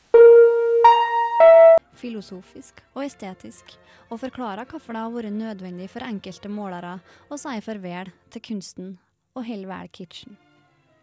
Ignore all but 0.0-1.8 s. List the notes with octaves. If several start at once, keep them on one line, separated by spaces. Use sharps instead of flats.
A#4
A#5
E5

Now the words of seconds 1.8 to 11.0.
filosofisk og estetisk, og forklarer hvorfor det har vært nødvendig for enkelte målere å si farvel til kunsten og holde vel kitchen.